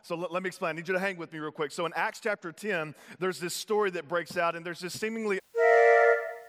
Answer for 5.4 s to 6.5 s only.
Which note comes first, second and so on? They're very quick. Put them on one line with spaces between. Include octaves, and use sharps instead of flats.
A#4 E5 F5 D5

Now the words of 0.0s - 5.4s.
So let, let, me explain. I need you to hang with me real quick. So in Acts chapter 10, there's this story that breaks out, and there's this seemingly